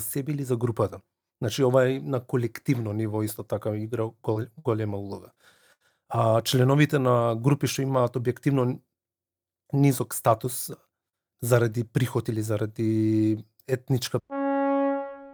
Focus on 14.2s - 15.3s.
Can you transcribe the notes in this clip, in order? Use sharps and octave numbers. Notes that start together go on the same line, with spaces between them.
C#4